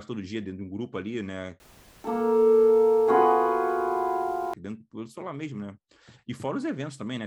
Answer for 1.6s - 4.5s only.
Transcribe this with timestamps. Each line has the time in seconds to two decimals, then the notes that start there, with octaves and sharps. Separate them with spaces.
2.04 A#3 A4
3.08 B3 F4 F#4 G#4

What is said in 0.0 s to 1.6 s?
todo dia dentro de um grupo ali, né?